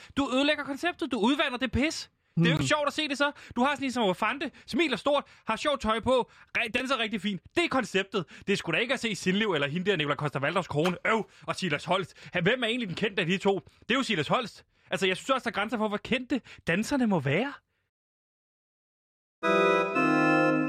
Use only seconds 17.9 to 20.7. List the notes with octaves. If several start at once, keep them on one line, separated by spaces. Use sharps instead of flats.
F3 G3 E4 B4 D#6
D#3 C4 F4 E6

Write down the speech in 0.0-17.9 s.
Du ødelægger konceptet, du udvander det pis. Det er jo ikke sjovt at se det så. Du har sådan en som Fante, smiler stort, har sjovt tøj på, danser rigtig fint. Det er konceptet. Det er sgu da ikke at se Sindlev eller hende der, Nicolai Costa Valders kone, øv, og Silas Holst. Hvem er egentlig den kendte af de to? Det er jo Silas Holst. Altså, jeg synes også, der er grænser for, hvor kendte danserne må være.